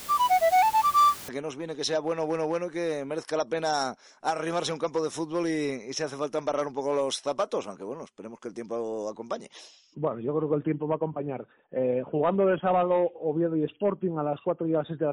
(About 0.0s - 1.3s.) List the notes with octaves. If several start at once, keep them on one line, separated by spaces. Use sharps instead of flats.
D6
B5
F#5
E5
F#5
A5
A5
D6
D6